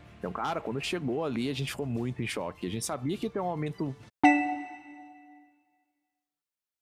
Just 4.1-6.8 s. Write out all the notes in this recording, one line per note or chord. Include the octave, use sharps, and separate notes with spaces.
D4 F#5 B6 E7